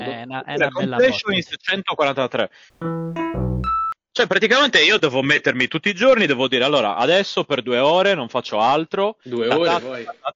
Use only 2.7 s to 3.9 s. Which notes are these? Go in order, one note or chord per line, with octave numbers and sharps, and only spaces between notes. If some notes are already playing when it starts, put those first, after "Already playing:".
E3
E4
B1
E6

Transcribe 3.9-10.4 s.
Cioè, praticamente io devo mettermi tutti i giorni, devo dire, allora, adesso per due ore non faccio altro. Due ore ta- poi?